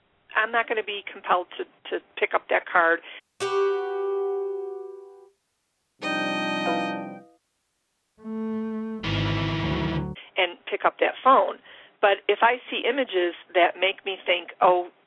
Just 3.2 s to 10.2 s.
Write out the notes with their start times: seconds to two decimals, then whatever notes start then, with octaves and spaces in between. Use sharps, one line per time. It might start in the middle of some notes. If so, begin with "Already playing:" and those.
3.40 F#4 G4 B4
6.02 C3 F3 G3 D4 D#4 D#5 G5
6.66 E4 B4 F5
8.22 A3
9.04 G#1 D#3 E3
9.62 D2 F#3